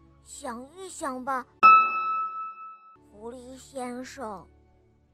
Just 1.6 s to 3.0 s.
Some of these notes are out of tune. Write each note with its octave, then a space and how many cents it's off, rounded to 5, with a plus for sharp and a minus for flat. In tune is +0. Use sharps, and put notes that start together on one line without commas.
E6 -15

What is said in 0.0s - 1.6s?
想一想吧，